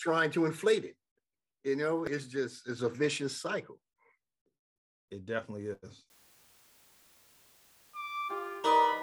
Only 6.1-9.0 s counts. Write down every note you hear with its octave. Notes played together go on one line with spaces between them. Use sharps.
D6
F4 G4
D#4 A#4 B4 D5 D#5 B5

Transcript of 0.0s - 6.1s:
trying to inflate it. You know, it's just it's a vicious cycle. It definitely is.